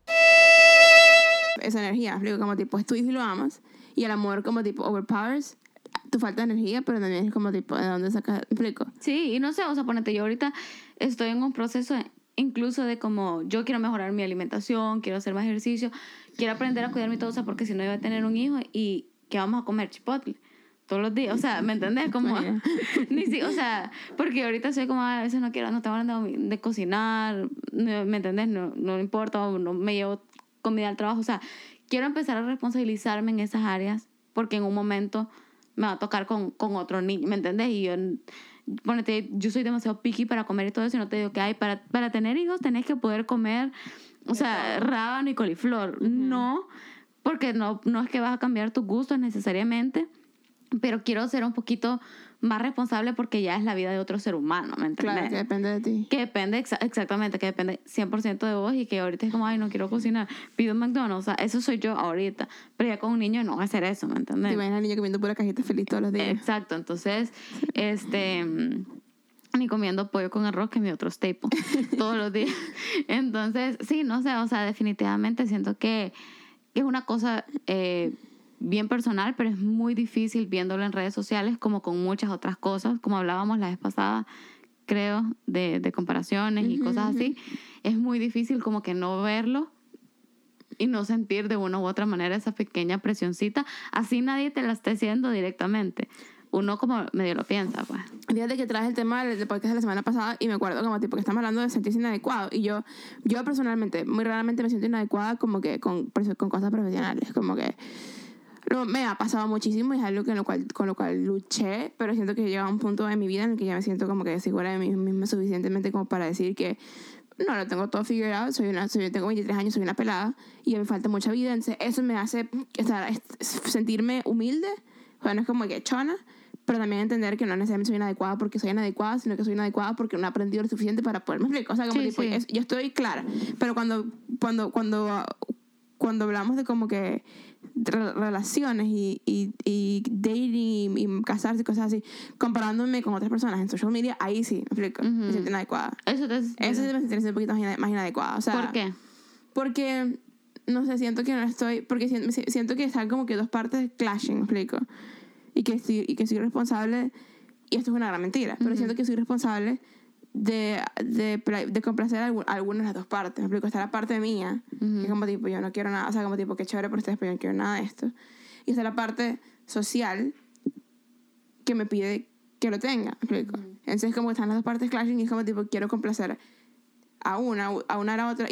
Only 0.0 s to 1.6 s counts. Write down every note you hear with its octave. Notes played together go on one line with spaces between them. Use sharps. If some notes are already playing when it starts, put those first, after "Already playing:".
E5